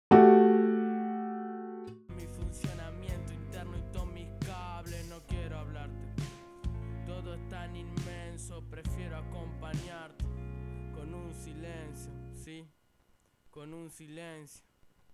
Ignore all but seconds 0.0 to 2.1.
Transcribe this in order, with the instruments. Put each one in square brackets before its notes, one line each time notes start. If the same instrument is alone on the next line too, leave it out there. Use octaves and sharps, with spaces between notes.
[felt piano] A3 F#4 G4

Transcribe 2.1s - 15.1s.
mi funcionamiento interno y todos mis cables. No quiero hablarte. Todo es tan inmenso, prefiero acompañarte con un silencio, sí, con un silencio.